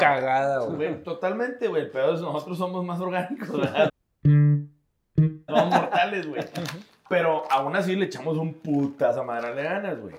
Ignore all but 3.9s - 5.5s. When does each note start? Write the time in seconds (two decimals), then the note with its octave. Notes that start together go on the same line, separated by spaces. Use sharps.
4.25 D3
5.18 D#3